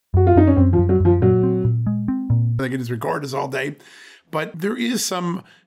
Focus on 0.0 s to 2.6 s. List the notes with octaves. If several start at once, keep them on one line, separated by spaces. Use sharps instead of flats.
F#2 F#4
F4
F#2 D#4
C#4
F#2 C4
F3
F#2
F#3
F#2 F3
A#2 F#3
C4
A#2
G#3
C4
A#2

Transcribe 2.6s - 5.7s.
They can just record us all day. But there is some